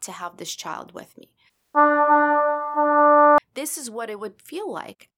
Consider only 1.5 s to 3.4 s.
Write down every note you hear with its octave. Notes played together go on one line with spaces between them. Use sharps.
D4
D4
D4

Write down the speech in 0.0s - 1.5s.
to have this child with me?